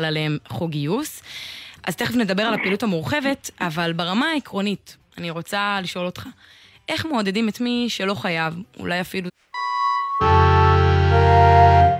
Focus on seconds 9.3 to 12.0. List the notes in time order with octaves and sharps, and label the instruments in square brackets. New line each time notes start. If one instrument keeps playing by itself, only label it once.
[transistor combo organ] B5 [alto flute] C#6
[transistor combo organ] F2 C#3 G4 [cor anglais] A4
[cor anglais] A#4 [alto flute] F5